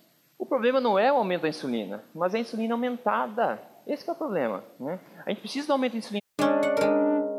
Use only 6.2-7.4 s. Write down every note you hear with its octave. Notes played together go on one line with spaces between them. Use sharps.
G#3 C#4 D4
F#5
G#3 A#4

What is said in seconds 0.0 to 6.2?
O problema não é o aumento da insulina, mas é a insulina aumentada. Esse é o problema. Né? A gente precisa do aumento da insulina.